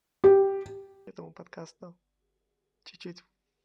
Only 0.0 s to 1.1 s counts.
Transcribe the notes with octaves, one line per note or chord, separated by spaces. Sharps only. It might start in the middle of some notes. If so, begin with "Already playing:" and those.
G4